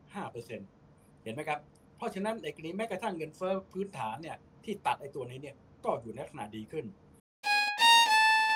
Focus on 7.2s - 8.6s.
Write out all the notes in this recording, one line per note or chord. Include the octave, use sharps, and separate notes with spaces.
G#5
A#5
A5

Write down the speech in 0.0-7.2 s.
5%เห็นไหมครับ เพราะฉะนั้นในกรณีแม้กระทั่งเงินเฟ้อพื้นฐานเนี่ยที่ตัดไอ้ตัวนี้เนี่ยก็อยู่ในลักษณะดีขึ้น